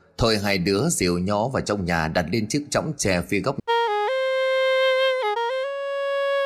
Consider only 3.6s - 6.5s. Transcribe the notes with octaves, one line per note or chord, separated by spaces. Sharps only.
A#4
G#4
C5
G#4
A#4
C5
C#5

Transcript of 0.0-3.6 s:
Thôi hai đứa dìu nhó vào trong nhà Đặt lên chiếc chõng tre phía góc